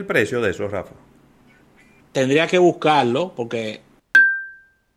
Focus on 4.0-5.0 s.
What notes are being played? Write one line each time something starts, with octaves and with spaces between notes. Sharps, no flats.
G6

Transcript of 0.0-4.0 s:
precio de eso, Rafa? Tendría que buscarlo porque